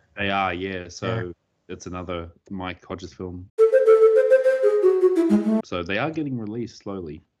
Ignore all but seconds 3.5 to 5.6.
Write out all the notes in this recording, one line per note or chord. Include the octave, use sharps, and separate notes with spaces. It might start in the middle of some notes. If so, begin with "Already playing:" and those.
A4
C5
A4
A4
C5
C5
C5
G#4
F#4
F#4
E4
G#3
A3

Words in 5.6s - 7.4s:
So they are getting released slowly.